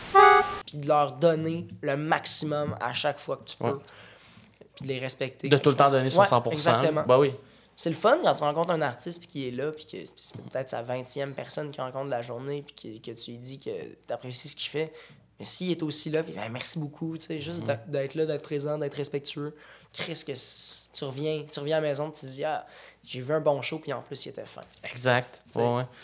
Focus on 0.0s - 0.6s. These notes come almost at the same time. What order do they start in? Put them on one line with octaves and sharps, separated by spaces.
G4 G#4 F#5